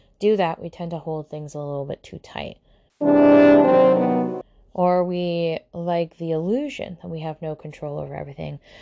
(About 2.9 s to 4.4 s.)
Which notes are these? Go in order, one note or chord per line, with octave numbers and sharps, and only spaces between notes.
C3 E3 G#3 D4
C3 D#3 F#3 C4
B3